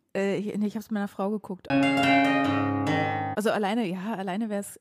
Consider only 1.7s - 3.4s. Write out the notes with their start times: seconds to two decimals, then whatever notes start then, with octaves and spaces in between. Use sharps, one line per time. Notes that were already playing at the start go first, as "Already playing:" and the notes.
Already playing: C#3 C#4 G#5
1.83 F5
1.97 F5
2.03 C#3 G5
2.24 D#5
2.44 G#2 D#5
2.87 D#3